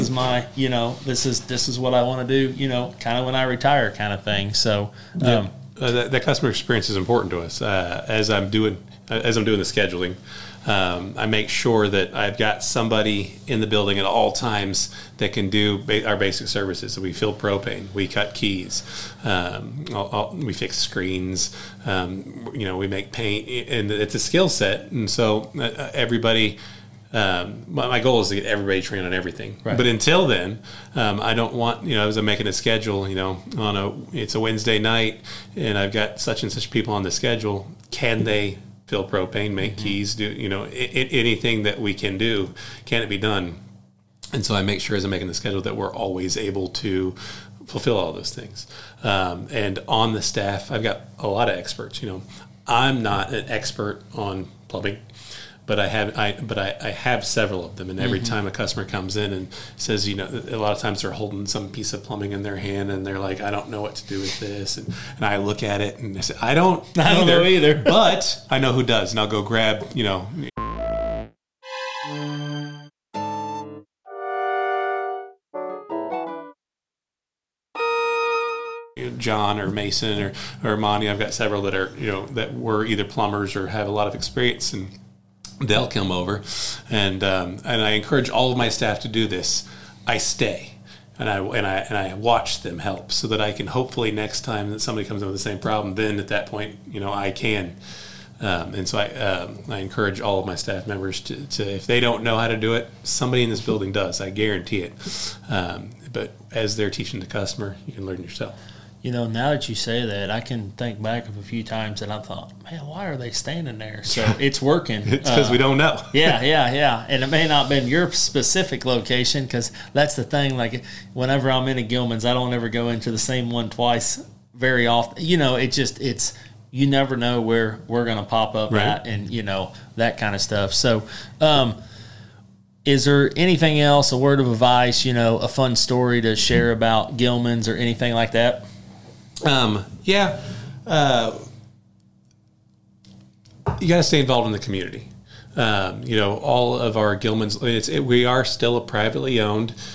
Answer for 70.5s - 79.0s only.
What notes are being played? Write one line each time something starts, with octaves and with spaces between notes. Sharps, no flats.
A1 C6
E5
C5 G#5 A5 B5
D3 G6
G#2 D3 D5 A5
G4 A#4 D5 F5 F#5
D3 F#3 D4
G#4
E2 A2 E4 A#5
E3 F#4 F#5 A5
D4 B4
A#4 D#6